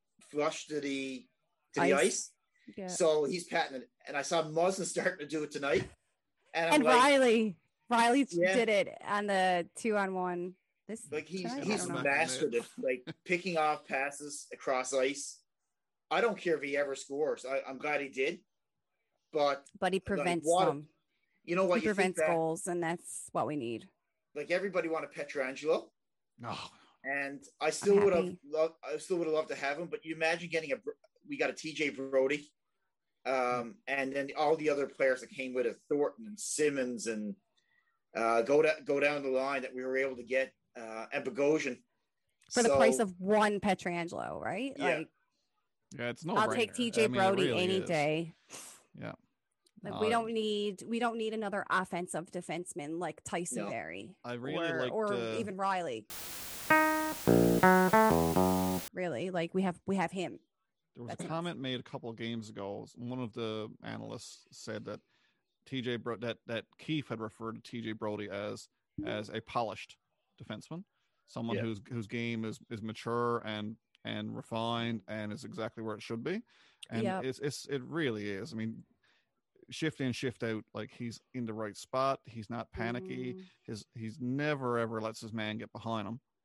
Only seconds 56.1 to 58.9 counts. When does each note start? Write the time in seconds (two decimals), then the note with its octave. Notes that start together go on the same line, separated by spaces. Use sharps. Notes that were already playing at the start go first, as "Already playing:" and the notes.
56.70 D#4
57.28 A#1
57.63 F#3
57.93 A3
58.11 E2
58.36 F#2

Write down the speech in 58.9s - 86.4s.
Really, like we have we have him. There was That's a enough. comment made a couple of games ago. One of the analysts said that TJ Bro- that that Keefe had referred to TJ Brodie as as a polished defenseman, someone Yeah. whose whose game is is mature and and refined and is exactly where it should be. And Yep. it's it's it really is. I mean, shift in, shift out. Like he's in the right spot. He's not panicky. Mhm. His he's never ever lets his man get behind him.